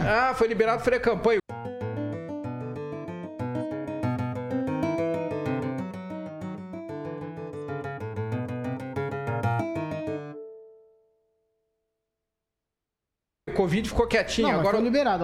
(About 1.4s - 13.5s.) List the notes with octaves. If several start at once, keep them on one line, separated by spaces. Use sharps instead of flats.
A#2
B3
A2
D4
E3
D4
B2
D3
D3
E4
F3
D#4
B2
D#4
C#3
D#4
B2
B2
B2
C4
D#3
E4
E3
D#4
D3
C3
C3
F#3
F#3
D#4
D#3
F#3
F#3
E4
D3
E3
E3
D3
D3
C#3
C#3
A2
A2
B2
B2
C3
C3
C#3
C#3
A#2
A#2
E4
D#3
D#4
D3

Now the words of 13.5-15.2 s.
O Covid ficou quietinho. Não, Agora foi liberado.